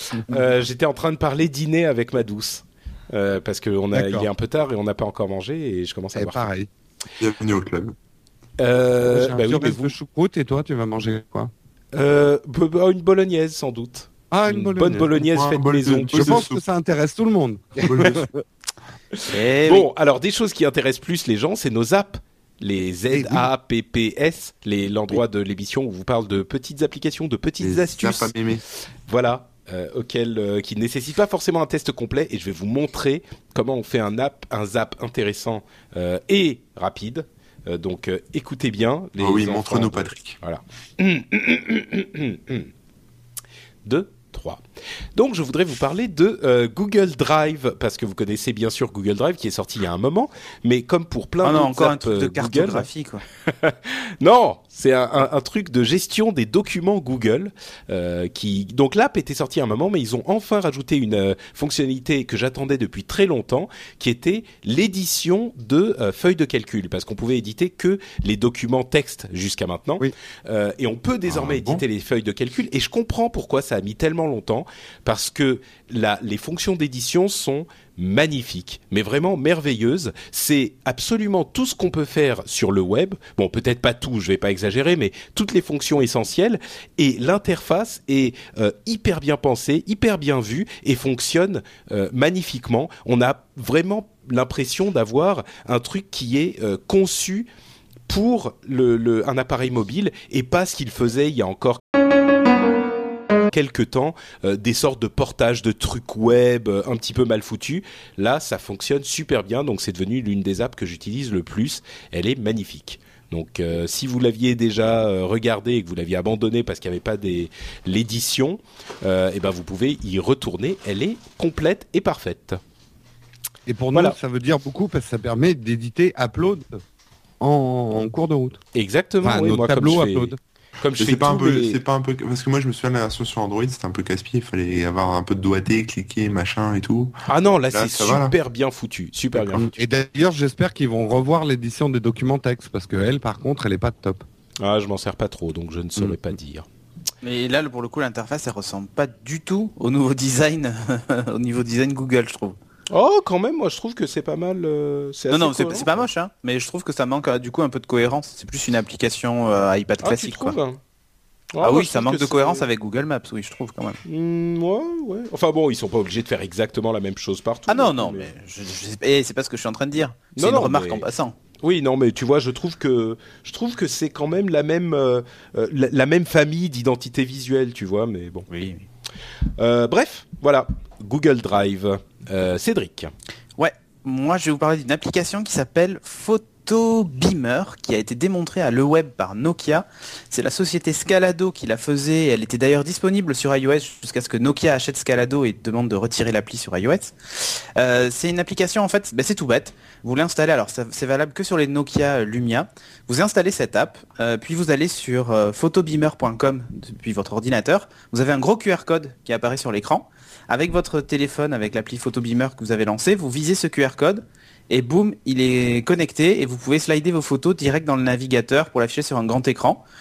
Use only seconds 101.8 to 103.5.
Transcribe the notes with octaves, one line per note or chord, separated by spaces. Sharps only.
C#4
C#4
C#4
B3
A#3
G#3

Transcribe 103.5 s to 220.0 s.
quelques temps, euh, des sortes de portages de trucs web euh, un petit peu mal foutus. Là, ça fonctionne super bien, donc c'est devenu l'une des apps que j'utilise le plus. Elle est magnifique. Donc, euh, si vous l'aviez déjà euh, regardé et que vous l'aviez abandonné parce qu'il n'y avait pas l'édition, euh, et ben vous pouvez y retourner. Elle est complète et parfaite. Et pour Voilà. nous, ça veut dire beaucoup parce que ça permet d'éditer Upload en, en cours de route. Exactement. Enfin, oui, notre moi, comme tableau je fais- Upload. Comme je fais C'est pas un peu, les- c'est pas un peu, parce que moi je me souviens de la version sur Android, c'était un peu casse-pied, il fallait avoir un peu de doigté, cliquer, machin et tout. Ah non, là, Là, c'est ça va, là. super bien foutu, super bien foutu. Et d'ailleurs, j'espère qu'ils vont revoir l'édition des documents texte parce que elle, par contre, elle est pas top. Ah, je m'en sers pas trop, donc je ne saurais Mm. pas dire. Mais là, pour le coup, l'interface, elle ressemble pas du tout au nouveau design, au niveau design Google, je trouve. Oh, quand même, moi je trouve que c'est pas mal. euh, Non, non, c'est pas moche, hein. Mais je trouve que ça manque euh, du coup un peu de cohérence. C'est plus une application euh, iPad Ah, tu classique, quoi. trouves hein Ah, moi, oui, ça manque que de cohérence avec Google Maps, oui, je trouve quand même. Hmm, ouais, ouais. Enfin bon, ils sont pas obligés de faire exactement la même chose partout. Ah non, non, mais je, je sais- eh, c'est pas ce que je suis en train de dire. C'est Non, une non, remarque mais- en passant. Oui, non, mais tu vois, je trouve que je trouve que c'est quand même la même euh, la, la même famille d'identité visuelle, tu vois. Mais bon. Oui. Euh, bref, voilà. Google Drive. Euh, Cédric. Ouais, moi je vais vous parler d'une application qui s'appelle Photo Beamer, qui a été démontrée à Le Web par Nokia. C'est la société Scalado qui la faisait. Elle était d'ailleurs disponible sur iOS jusqu'à ce que Nokia achète Scalado et demande de retirer l'appli sur iOS. Euh, c'est une application en fait, ben, c'est tout bête. Vous l'installez, alors c'est valable que sur les Nokia Lumia. Vous installez cette app, euh, puis vous allez sur euh, photobeamer.com depuis votre ordinateur. Vous avez un gros QR code qui apparaît sur l'écran. Avec votre téléphone, avec l'appli Photobeamer que vous avez lancé, vous visez ce QR code et boum, il est connecté et vous pouvez slider vos photos direct dans le navigateur pour l'afficher sur un grand écran